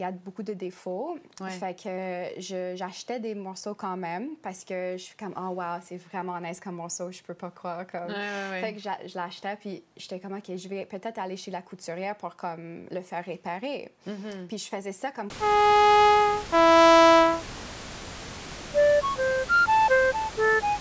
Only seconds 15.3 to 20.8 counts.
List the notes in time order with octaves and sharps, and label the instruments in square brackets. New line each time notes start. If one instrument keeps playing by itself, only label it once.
[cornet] G#4
E4
[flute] D5
C#6
C5
F6
A5
C5
A5
A4
G#5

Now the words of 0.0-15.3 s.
a beaucoup de défauts. Fait que j'achetais des morceaux quand même parce que je suis comme, oh wow, c'est vraiment nice comme morceau, je peux pas croire. Comme... fait que je l'achetais, puis j'étais comme, OK, je vais peut-être aller chez la couturière pour comme le faire réparer. Mhm. Puis je faisais ça comme